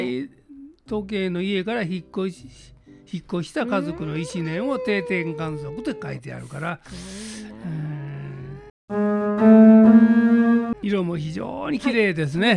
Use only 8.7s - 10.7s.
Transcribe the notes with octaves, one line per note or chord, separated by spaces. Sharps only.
G#3
A3
A#3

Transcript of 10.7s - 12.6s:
色も非常に綺麗ですね。